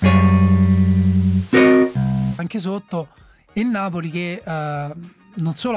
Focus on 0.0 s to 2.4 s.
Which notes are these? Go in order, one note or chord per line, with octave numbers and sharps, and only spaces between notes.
F#2 G3 G#4 C#5
C4 F#4 A#4 B4 C#5 D#5
C2